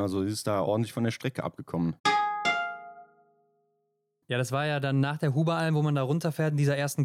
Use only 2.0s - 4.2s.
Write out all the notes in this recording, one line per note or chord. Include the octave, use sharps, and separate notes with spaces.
G#4
F5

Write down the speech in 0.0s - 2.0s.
Also sie ist da ordentlich von der Strecke abgekommen.